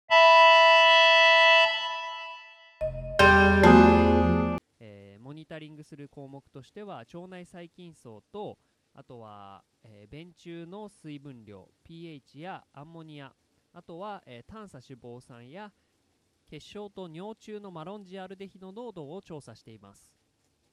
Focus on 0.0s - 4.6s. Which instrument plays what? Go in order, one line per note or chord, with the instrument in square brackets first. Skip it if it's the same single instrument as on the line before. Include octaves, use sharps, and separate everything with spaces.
[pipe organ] E5 A5 B5
[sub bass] F1 [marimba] D#5
[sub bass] E2 [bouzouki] G3 [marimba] G#4 C6 [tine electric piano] G6
[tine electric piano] F3 G#4 [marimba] A3 B3 F#4 [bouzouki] D4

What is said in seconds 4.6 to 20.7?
えー、モニタリングする項目としては腸内細菌層と あとは、えー、便中の水分量 pH やアンモニア あとは、えー、短鎖脂肪酸や血小と尿中のマロンジアルデヒド濃度を調査しています。